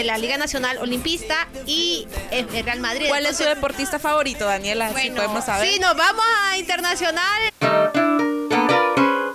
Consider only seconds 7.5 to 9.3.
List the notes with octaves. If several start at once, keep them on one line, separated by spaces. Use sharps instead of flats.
D#3 G3 A3 D#4
D4 E4
A#4
A#3 B3 D4 A4
F4 A#4 B4 D5
C#4 G#4 B4 C5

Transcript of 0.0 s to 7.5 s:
la Liga Nacional Olimpista y el el Real Madrid. ¿Cuál es su deportista favorito, Daniela? si bueno, podemos saber. Sí, nos vamos a internacional.